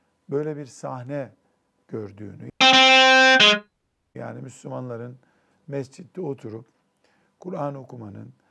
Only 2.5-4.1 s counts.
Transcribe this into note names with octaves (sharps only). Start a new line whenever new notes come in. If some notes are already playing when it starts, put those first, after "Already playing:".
C4
C4
G#3